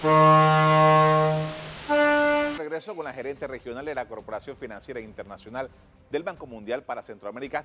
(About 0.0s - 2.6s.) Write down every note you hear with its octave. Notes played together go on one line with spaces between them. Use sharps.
D#3
D4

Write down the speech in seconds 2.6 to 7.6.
regreso con la gerente regional de la Corporación Financiera Internacional del Banco Mundial para Centroamérica,